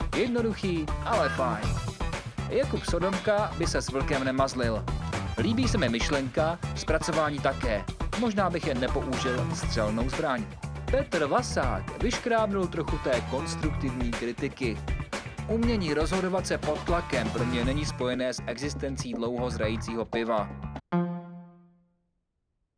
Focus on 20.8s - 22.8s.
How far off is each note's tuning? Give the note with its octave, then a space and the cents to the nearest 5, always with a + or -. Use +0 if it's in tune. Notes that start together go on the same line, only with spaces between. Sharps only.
F3 -5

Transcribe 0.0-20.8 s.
Jednoduchý, ale fajn. Jakub Sodomka by se s vlkem nemazlil. Líbí se mi myšlenka, zpracování také. Možná bych jen nepoužil střelnou zbraň. Petr Vasák vyškrábnul trochu té konstruktivní kritiky. Umění rozhodovat se pod tlakem pro mě není spojené s existencí dlouho zrajícího piva.